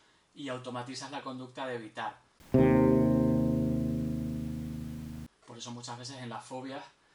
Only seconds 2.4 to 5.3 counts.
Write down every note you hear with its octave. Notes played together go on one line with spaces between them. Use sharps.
D#2 C3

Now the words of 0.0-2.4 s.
Y automatizas la conducta de evitar.